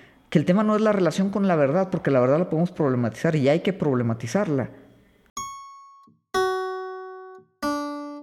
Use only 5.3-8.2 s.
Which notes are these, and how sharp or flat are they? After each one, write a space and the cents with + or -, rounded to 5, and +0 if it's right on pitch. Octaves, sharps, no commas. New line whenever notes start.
C#6 -10
F#4 +20
D4 -15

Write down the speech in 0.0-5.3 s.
que el tema no es la relación con la verdad, porque la verdad la podemos problematizar y hay que problematizarla,